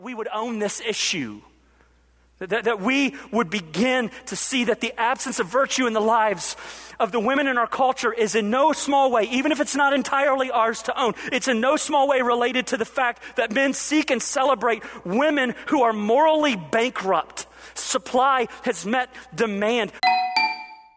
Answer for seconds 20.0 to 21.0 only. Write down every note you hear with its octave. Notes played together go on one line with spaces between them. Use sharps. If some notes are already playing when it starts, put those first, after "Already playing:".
F#5 A#5
A5